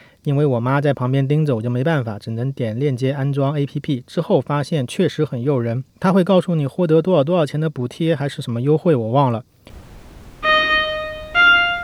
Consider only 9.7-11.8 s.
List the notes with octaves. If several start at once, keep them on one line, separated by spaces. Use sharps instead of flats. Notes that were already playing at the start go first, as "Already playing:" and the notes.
D#5
F5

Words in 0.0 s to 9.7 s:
因为我妈在旁边盯着，我就没办法，只能点链接安装 APP。之后发现确实很诱人，他会告诉你获得多少多少钱的补贴，还是什么优惠，我忘了。